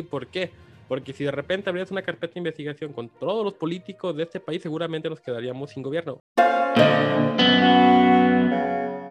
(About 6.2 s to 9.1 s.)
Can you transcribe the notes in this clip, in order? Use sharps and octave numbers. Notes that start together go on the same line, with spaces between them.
C#4 F4 C5 F5
D2 A#2 D3 C5 D#5
F#2 B3
F#4
C#3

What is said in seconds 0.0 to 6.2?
¿Por qué? Porque si de repente abrías una carpeta de investigación con todos los políticos de este país, seguramente nos quedaríamos sin gobierno.